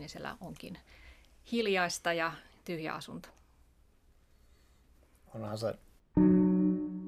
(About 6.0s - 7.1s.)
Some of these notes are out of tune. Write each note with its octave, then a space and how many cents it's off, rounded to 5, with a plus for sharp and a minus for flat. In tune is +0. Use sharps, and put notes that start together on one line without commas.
F#3 +0 D4 +45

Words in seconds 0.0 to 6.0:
niin siellä onkin hiljaista ja tyhjä asunto onhan se